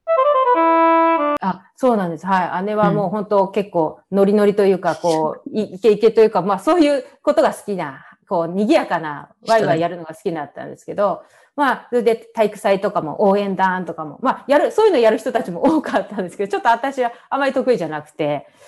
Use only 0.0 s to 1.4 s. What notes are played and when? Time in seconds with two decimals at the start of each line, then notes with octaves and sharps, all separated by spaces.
0.08 E5
0.17 C5
0.24 D5
0.34 C5
0.45 B4
0.55 E4
1.18 D4